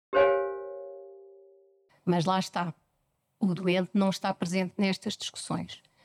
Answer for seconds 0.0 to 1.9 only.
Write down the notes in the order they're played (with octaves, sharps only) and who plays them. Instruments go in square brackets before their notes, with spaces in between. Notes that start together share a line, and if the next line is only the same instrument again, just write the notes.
[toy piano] G4 A#4 C5 C#5 F5 G#5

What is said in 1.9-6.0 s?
mas lá está. O doente não está presente nestas discussões.